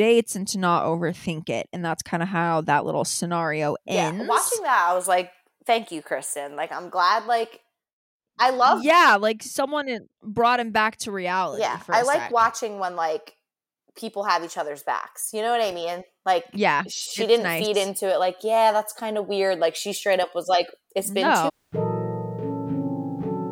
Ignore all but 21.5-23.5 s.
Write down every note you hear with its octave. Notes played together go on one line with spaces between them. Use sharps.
A#2 E3 F#3 A4 A#4 D#5
C#4 A4
C#3 E3 F3 C4 C#4
D#3 F#3 D4 A4